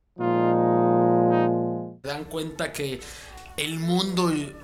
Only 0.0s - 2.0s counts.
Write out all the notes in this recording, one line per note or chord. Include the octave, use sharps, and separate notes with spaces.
A#2 F3 G#3 D#4 F4
D#4